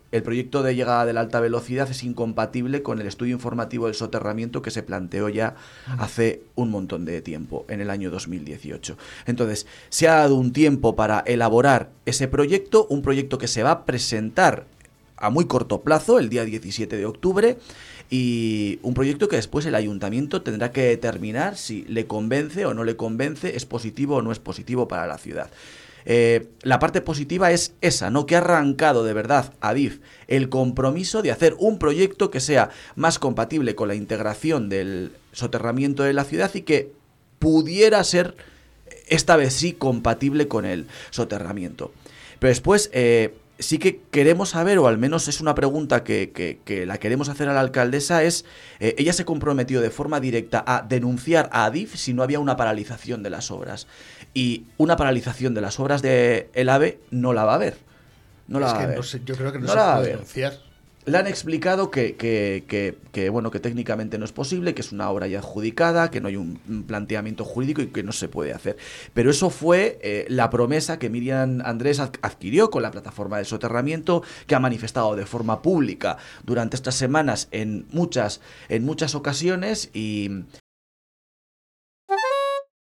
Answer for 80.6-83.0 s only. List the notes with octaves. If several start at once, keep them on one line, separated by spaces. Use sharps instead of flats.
G4
A5
C5
C#5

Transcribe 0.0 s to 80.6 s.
el proyecto de llegada de la alta velocidad es incompatible con el estudio informativo del soterramiento que se planteó ya hace un montón de tiempo, en el año 2018. Entonces, se ha dado un tiempo para elaborar ese proyecto, un proyecto que se va a presentar a muy corto plazo, el día 17 de octubre, y un proyecto que después el ayuntamiento tendrá que determinar si le convence o no le convence, es positivo o no es positivo para la ciudad. Eh, la parte positiva es esa, ¿no? Que ha arrancado de verdad a DIF el compromiso de hacer un proyecto que sea más compatible con la integración del soterramiento de la ciudad y que pudiera ser, esta vez sí, compatible con el soterramiento. Pero después, eh, sí que queremos saber, o al menos es una pregunta que, la queremos hacer a la alcaldesa, es, eh, ella se comprometió de forma directa a denunciar a Adif si no había una paralización de las obras. Y una paralización de las obras de el AVE no la va a haber. No la va a ver. yo creo que no, se puede denunciar. Le han explicado que, que, que, bueno, que técnicamente no es posible, que es una obra ya adjudicada, que no hay un, planteamiento jurídico y que no se puede hacer. Pero eso fue eh, la promesa que Miriam Andrés adquirió con la plataforma de soterramiento, que ha manifestado de forma pública durante estas semanas en muchas, en muchas ocasiones y,